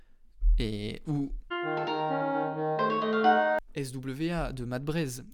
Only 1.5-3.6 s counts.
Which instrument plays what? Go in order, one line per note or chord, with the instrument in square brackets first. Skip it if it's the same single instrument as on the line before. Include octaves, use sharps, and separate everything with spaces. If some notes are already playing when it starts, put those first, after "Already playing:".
Already playing: [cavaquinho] F4
[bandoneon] D#3
[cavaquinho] A4
[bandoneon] D#3 [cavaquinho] A#4
[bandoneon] C#4
D#3
D#3
[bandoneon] A3 [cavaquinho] C5
[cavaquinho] C#5
[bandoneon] A3 [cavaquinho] D#5
[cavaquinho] F5
[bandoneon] D#4 [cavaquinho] F#5